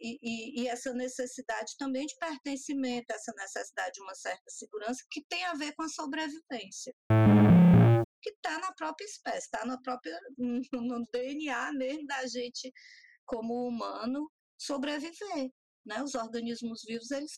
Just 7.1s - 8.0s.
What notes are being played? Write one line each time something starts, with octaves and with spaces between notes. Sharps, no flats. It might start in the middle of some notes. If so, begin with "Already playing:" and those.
Already playing: A2
G#3
F3
A#2